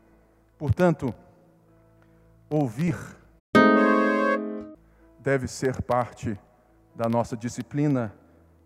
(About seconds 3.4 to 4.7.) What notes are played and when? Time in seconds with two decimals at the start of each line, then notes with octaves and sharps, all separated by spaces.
3.55 G#3 A3 C4 D#4
3.76 C5 C#5